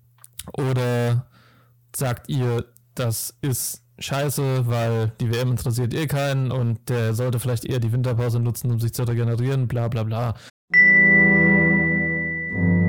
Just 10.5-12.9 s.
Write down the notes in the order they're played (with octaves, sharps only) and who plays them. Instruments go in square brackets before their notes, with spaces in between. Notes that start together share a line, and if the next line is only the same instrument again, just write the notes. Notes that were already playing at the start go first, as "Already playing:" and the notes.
[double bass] E2 G3 [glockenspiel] B6
[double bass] G1 F2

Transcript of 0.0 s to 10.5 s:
oder sagt ihr, das ist scheiße, weil die WM interessiert eh keinen und der sollte vielleicht eher die Winterpause nutzen, um sich zu regenerieren, bla bla bla.